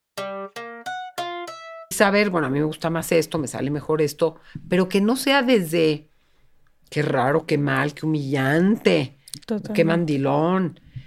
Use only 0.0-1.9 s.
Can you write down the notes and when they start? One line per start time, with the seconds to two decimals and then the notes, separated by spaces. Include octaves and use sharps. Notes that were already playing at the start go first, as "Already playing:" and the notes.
0.18 G3
0.56 A#3
0.86 F#5
1.18 F4
1.47 E5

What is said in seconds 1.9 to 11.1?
saber, bueno, a mí me gusta más esto, me sale mejor esto, pero que no sea desde qué raro, qué mal, qué humillante, qué mandilón,